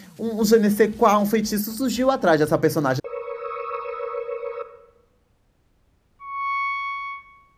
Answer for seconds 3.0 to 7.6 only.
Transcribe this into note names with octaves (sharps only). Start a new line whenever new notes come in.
A#4 B4 C#5 C#6 D#6 E6
C#6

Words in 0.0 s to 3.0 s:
um, um je qual, um feitiço surgiu atrás dessa personagem.